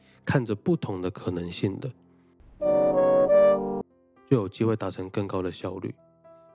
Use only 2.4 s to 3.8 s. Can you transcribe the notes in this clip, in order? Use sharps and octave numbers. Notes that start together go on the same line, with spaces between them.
D#2 C#3 F#3 B3 D#4 D5
C#5
D3 G3 A#3 D5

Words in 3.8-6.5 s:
就有机会达成更高的效率。